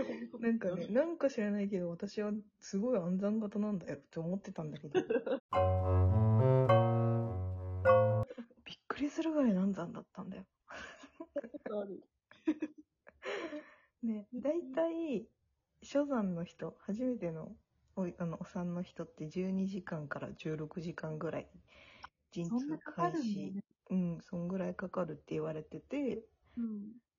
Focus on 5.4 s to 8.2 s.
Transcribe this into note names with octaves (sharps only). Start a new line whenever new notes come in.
F#2 A#4 C#5 F#5 A5 C6
F#2
A2
C3
A#2 A#4 C#5 F#5 A#5 C#6
F#2
F#2
A2 C5 F5 A#5 C#6